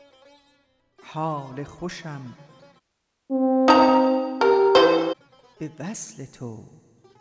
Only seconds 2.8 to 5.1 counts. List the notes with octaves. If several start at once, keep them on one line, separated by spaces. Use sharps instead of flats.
C4
D#4 A#5
G4 A#4
E3 C5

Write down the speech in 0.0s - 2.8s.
حال خوشم